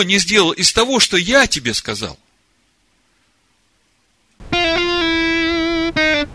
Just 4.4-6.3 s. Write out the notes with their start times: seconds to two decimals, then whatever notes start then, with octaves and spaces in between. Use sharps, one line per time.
4.53 F4
4.64 E4
4.76 F4
5.01 E4
5.97 D#4
6.14 D4